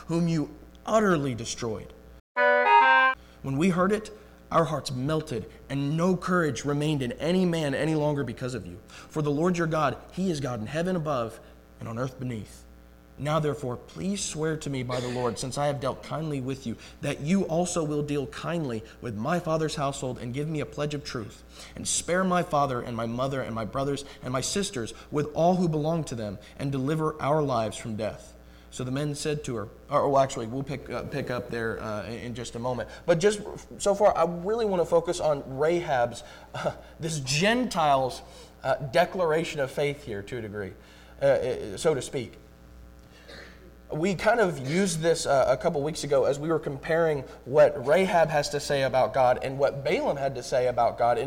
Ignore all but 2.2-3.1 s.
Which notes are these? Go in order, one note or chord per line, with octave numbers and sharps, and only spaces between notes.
B3 D5
G#4 A#5
C4
C6